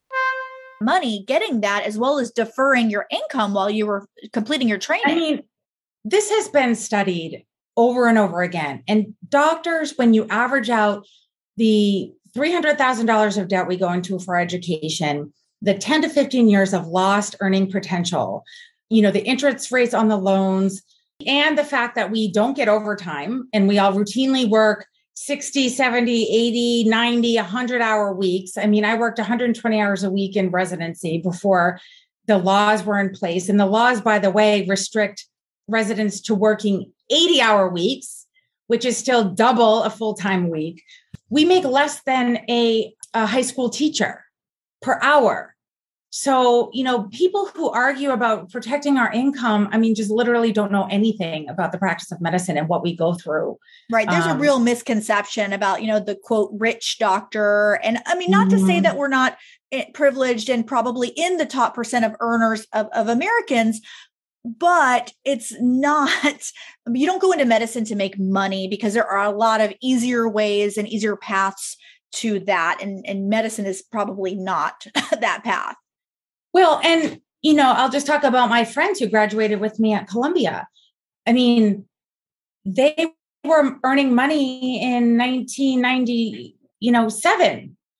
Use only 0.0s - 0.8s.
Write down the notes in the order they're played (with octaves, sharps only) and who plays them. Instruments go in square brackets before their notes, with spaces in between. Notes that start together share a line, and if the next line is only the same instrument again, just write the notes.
[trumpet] C5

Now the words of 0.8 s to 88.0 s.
money getting that, as well as deferring your income while you were completing your training. I mean, this has been studied over and over again. And doctors, when you average out the $300,000 of debt we go into for education, the 10 to 15 years of lost earning potential, you know, the interest rates on the loans, and the fact that we don't get overtime and we all routinely work 60, 70, 80, 90, 100 hour weeks. I mean, I worked 120 hours a week in residency before the laws were in place. And the laws, by the way, restrict residents to working 80 hour weeks, which is still double a full time week we make less than a, a high school teacher per hour. So, you know, people who argue about protecting our income, I mean, just literally don't know anything about the practice of medicine and what we go through. Right. There's um, a real misconception about, you know, the quote, rich doctor. And I mean, not to say mm-hmm. that we're not eh, privileged and probably in the top percent of earners of, of Americans, but it's not you don't go into medicine to make money because there are a lot of easier ways and easier paths to that and, and medicine is probably not that path well and you know i'll just talk about my friends who graduated with me at columbia i mean they were earning money in 1990 you know 7